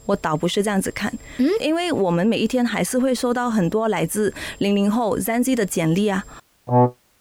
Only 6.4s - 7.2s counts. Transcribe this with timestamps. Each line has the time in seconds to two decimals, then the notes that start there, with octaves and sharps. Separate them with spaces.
6.70 B2